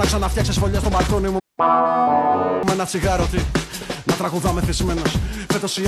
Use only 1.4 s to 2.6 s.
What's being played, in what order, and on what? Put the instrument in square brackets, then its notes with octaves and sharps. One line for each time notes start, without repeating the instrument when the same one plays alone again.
[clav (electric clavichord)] E3 [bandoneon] B3
[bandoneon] B3
[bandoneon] F#2 [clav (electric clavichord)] D3
[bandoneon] F#2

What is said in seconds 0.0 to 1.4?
ξαναφτιάξεις φωλιά στο μπαλκόνι μου